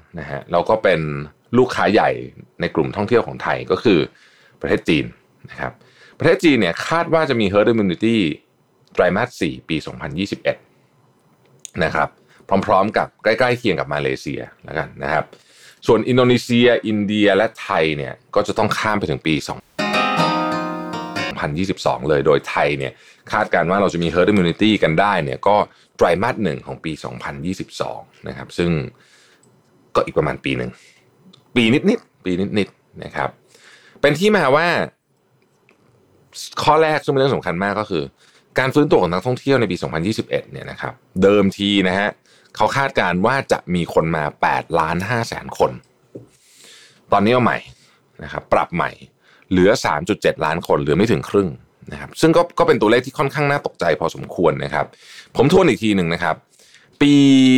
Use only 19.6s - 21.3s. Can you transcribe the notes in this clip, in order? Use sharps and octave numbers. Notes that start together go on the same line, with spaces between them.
G#3 F4 F#4
G#3 B3 C4 G4 D#5 E5
F3 A#3 B3 D#4 F4 F5
F4
A#3
F4 F#4 C5 C#5